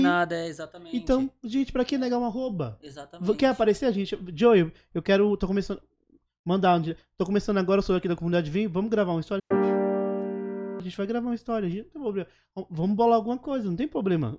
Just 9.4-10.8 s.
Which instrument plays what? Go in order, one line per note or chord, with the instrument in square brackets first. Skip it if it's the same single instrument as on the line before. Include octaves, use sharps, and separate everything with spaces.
[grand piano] G3 A#3 D4 G4